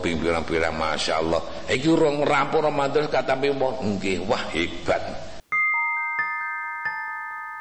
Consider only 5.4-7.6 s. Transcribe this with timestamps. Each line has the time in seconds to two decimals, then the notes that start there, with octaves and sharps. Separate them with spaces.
5.52 D#6 C7
5.74 A#5
5.97 G6
6.19 D#6 A6
6.41 G6
6.64 A#5
6.85 A5 A6
7.08 D#6
7.31 D#6